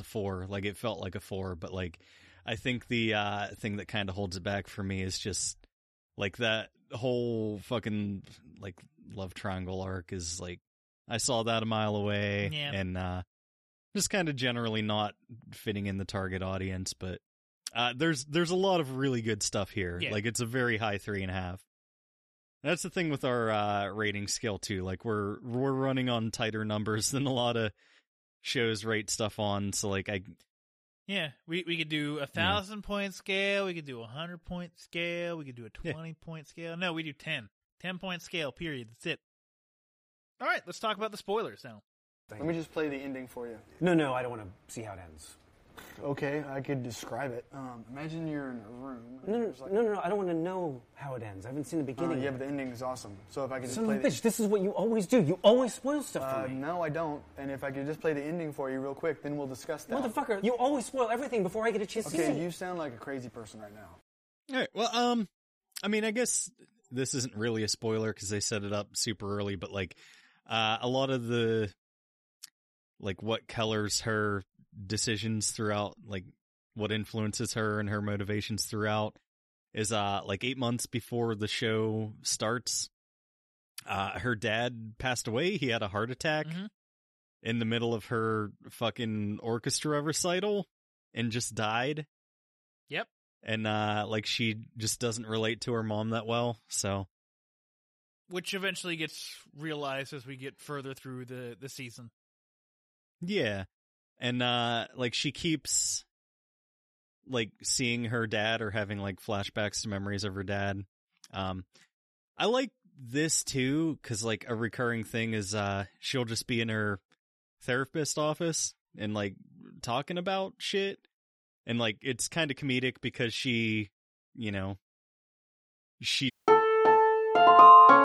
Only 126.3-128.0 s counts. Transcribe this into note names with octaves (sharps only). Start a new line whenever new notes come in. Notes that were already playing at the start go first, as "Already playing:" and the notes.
A4
A5
F5
C6
D#6
C#4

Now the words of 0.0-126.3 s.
a four. Like it felt like a four, but like, I think the, uh, thing that kind of holds it back for me is just like that whole fucking, like, love triangle arc is like, I saw that a mile away Yeah. and, uh, just kind of generally not fitting in the target audience, but uh, there's there's a lot of really good stuff here. Yeah. Like it's a very high three and a half. That's the thing with our uh, rating scale too. Like we're we're running on tighter numbers than a lot of shows rate stuff on. So like I Yeah, we we could do a thousand point scale. We could do a hundred point scale. We could do a Yeah. twenty point scale. No, we do ten. Ten point scale. Period. That's it. All right, let's talk about the spoilers now. Let me just play the ending for you. No, no, I don't want to see how it ends. Okay, I could describe it. Um, imagine you're in a room. No, no, like- no, no, no, I don't want to know how it ends. I haven't seen the Uh, beginning. yeah, yet. but the ending is awesome. So if I could just Son play of a the bitch, this is what you always do. You always spoil stuff Uh, for me. no, I don't. And if I could just play the ending for you real quick, then we'll discuss that. Motherfucker, you always spoil everything before I get a chance to see Okay, it. you sound like a crazy person right now. all right. Well, um, I mean, I guess this isn't really a spoiler because they set it up super early, but like uh, a lot of the like what colors her decisions throughout, like what influences her and her motivations throughout is uh like eight months before the show starts. Uh, her dad passed away. He had a heart attack Mhm. in the middle of her fucking orchestra recital and just died. Yep. And, uh, like she just doesn't relate to her mom that well. So, Which eventually gets realized as we get further through the the season. Yeah. And uh like she keeps like seeing her dad or having like flashbacks to memories of her dad. Um I like this too cuz like a recurring thing is uh she'll just be in her therapist office and like talking about shit and like it's kind of comedic because she, you know, she